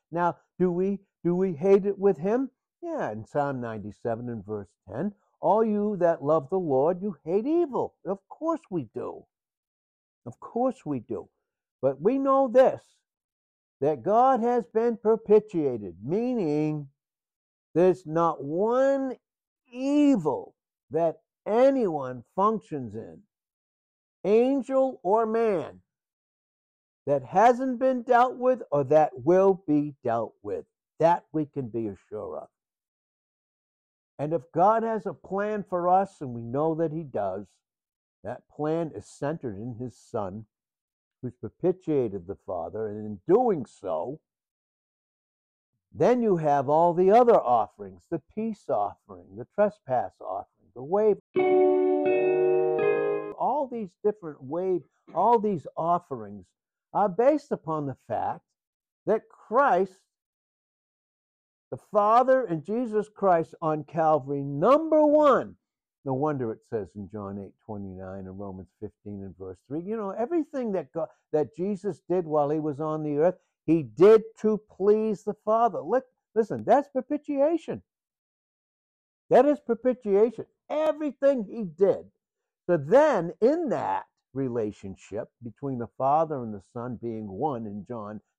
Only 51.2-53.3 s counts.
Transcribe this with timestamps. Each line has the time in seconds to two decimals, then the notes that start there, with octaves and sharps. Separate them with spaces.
51.36 D4 F#4 F#5
52.06 D#3 F#4
52.79 G#4 C5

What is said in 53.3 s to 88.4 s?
all these different wave, all these offerings are based upon the fact that Christ, the Father and Jesus Christ on Calvary, number one, no wonder it says in John 8 29 and Romans 15 and verse 3. You know, everything that God, that Jesus did while he was on the earth, he did to please the Father. Look, listen, that's propitiation. That is propitiation. Everything he did. So then, in that relationship between the Father and the Son being one in John